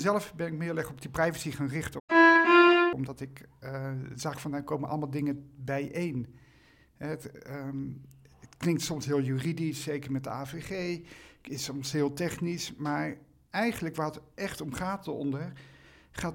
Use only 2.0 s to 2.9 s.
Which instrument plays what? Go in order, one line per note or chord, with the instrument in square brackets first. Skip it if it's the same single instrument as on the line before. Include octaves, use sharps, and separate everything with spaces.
[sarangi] E4
F4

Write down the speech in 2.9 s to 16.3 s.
omdat ik uh, zag van daar komen allemaal dingen bijeen. Het, um, klinkt soms heel juridisch, zeker met de AVG, is soms heel technisch, maar eigenlijk waar het echt om gaat eronder, gaat